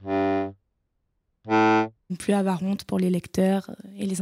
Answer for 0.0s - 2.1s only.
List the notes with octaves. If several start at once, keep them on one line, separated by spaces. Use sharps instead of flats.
G2
A2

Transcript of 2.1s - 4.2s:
ne plus avoir honte pour les lecteurs et les